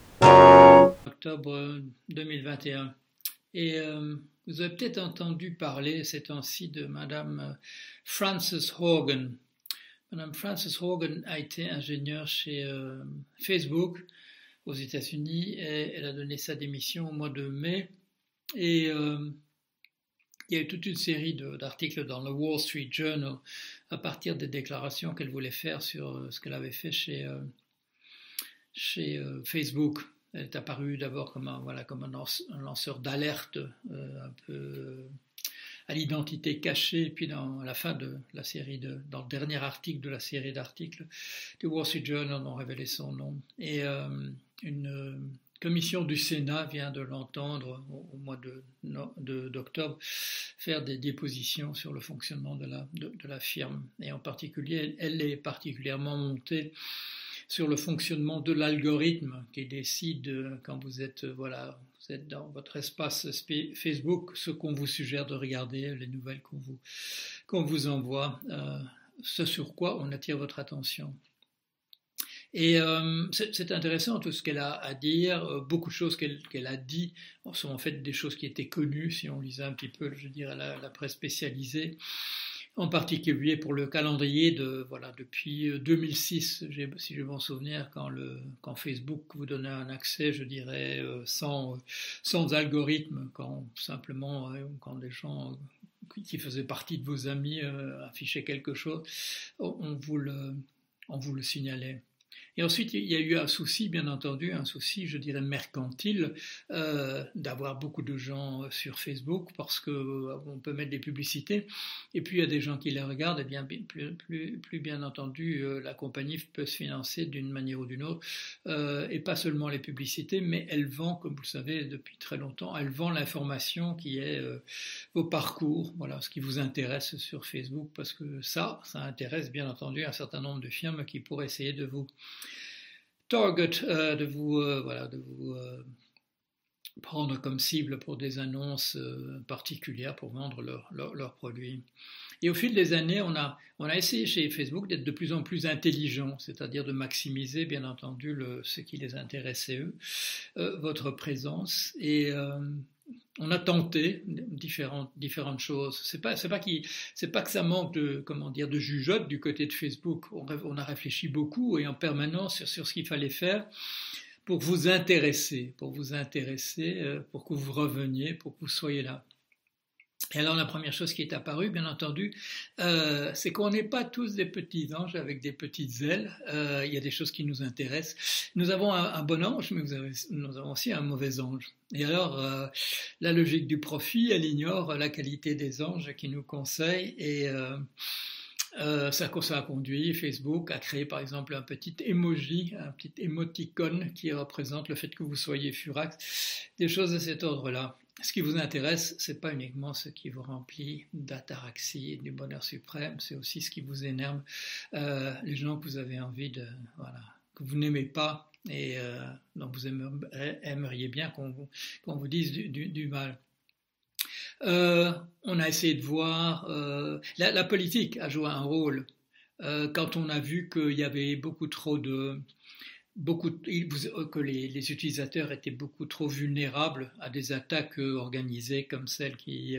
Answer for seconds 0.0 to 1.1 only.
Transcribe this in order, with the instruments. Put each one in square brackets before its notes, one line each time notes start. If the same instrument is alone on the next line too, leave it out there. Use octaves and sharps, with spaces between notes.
[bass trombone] F#2 [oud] C#3 C#4 F4 [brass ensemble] F#3 B3 C#5 [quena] A#5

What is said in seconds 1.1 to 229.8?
octobre 2021 et euh, vous avez peut-être entendu parler ces temps-ci de Madame euh, Frances Hogan. Madame Frances Hogan a été ingénieure chez Facebook aux États-Unis et elle a donné sa démission au mois de mai et il y a eu toute une série d'articles dans le Wall Street Journal à partir des déclarations qu'elle voulait faire sur ce qu'elle avait fait chez chez euh, Facebook. Elle est apparue d'abord comme un, voilà, comme un, lanceur d'alerte euh, un peu euh, à l'identité cachée. Puis dans la fin de la série, de, dans le dernier article de la série d'articles du Wall Street Journal, ont révélé son nom. Et une commission du Sénat vient de l'entendre au, mois d'octobre de, faire des dépositions sur le fonctionnement de la, de, de la firme. Et en particulier, elle est particulièrement montée sur le fonctionnement de l'algorithme qui décide quand vous êtes voilà vous êtes dans votre espace Facebook ce qu'on vous suggère de regarder, les nouvelles qu'on vous qu'on vous envoie, euh, ce sur quoi on attire votre attention. Et euh, c'est intéressant tout ce qu'elle a à dire. Euh, beaucoup de choses qu'elle a dit sont en fait des choses qui étaient connues si on lisait un petit peu, je dirais, la presse spécialisée en particulier pour le calendrier de voilà depuis 2006, euh, si je m'en souviens, quand le quand Facebook vous donnait un accès, je dirais euh, sans sans algorithme, quand simplement euh, quand des gens qui faisaient partie de vos amis affichaient quelque chose, on vous le on vous le signalait. Et ensuite, il y a eu un souci, bien entendu, un souci, je dirais, mercantile, euh, d'avoir beaucoup de gens sur Facebook parce que euh, peut mettre des publicités. Et puis, il y a des gens qui les regardent. Et eh bien, plus, bien entendu, euh, la compagnie peut se financer d'une manière ou d'une autre. Et pas seulement les publicités, mais elle vend, comme vous le savez depuis très longtemps, elle vend l'information qui est vos parcours, voilà, ce qui vous intéresse sur Facebook, parce que ça, ça intéresse bien entendu un certain nombre de firmes qui pourraient essayer de vous target, euh, de vous, euh, voilà, de vous euh, prendre comme cible pour des annonces particulières pour vendre leurs produits. Et au fil des années, on a, on a essayé chez Facebook d'être de plus en plus intelligent, c'est-à-dire de maximiser, bien entendu, ce qui les intéressait eux, votre présence. Et on a tenté différentes, différentes choses. C'est pas, pas pas que ça manque de, comment dire, de jugeote du côté de Facebook. On, a réfléchi beaucoup et en permanence sur, ce qu'il fallait faire pour vous intéresser, pour vous intéresser, euh, pour que vous reveniez, pour que vous soyez là. Et alors la première chose qui est apparue, bien entendu, euh, c'est qu'on n'est pas tous des petits anges avec des petites ailes. Euh, il y a des choses qui nous intéressent. Nous avons un, bon ange, mais nous avons aussi un mauvais ange. Et alors, euh, la logique du profit, elle ignore la qualité des anges qui nous conseillent et euh, ça, ça a conduit Facebook à créer par exemple un petit emoji, un petit émoticône qui représente le fait que vous soyez furax, des choses de cet ordre-là. Ce qui vous intéresse, c'est pas uniquement ce qui vous remplit d'ataraxie et du bonheur suprême, c'est aussi ce qui vous énerve, euh, les gens que vous avez envie de, voilà, que vous n'aimez pas et euh, dont vous aimeriez, bien qu'on vous, vous, dise du, mal. Euh, on a essayé de voir, la, politique a joué un rôle quand on a vu qu'il y avait beaucoup trop de, beaucoup, que les, utilisateurs étaient beaucoup trop vulnérables à des attaques organisées comme celles qui